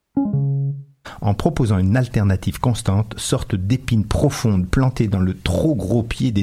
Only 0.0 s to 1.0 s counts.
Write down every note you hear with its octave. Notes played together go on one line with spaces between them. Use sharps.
C#4
G#3
C#3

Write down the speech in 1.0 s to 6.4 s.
en proposant une alternative constante, sorte d'épine profonde plantée dans le trop gros pied des